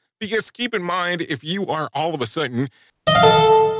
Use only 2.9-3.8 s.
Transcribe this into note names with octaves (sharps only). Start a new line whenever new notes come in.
D#5
F5
A4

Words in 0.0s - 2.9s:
Because keep in mind, if you are all of a sudden